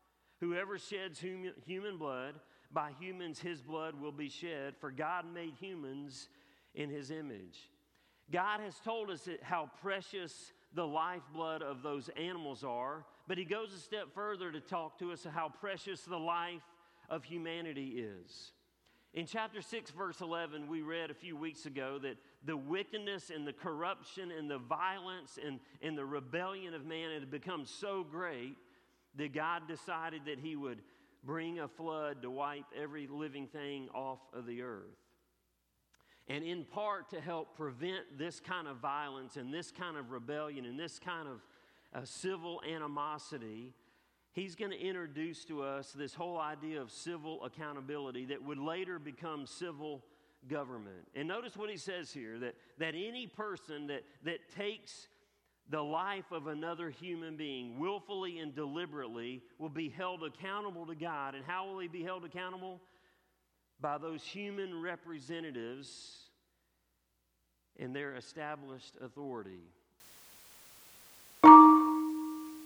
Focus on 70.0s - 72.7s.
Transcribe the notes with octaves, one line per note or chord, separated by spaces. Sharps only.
D#4 A#5 D6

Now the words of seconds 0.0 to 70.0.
Whoever sheds human blood, by humans his blood will be shed, for God made humans in his image. God has told us how precious the lifeblood of those animals are, but he goes a step further to talk to us how precious the life of humanity is. In chapter 6, verse 11, we read a few weeks ago that the wickedness and the corruption and the violence and, and the rebellion of man had become so great that God decided that He would bring a flood to wipe every living thing off of the earth. And in part to help prevent this kind of violence and this kind of rebellion and this kind of uh, civil animosity, he's going to introduce to us this whole idea of civil accountability that would later become civil government. And notice what he says here that, that any person that, that takes the life of another human being willfully and deliberately will be held accountable to God. And how will he be held accountable? By those human representatives and their established authority.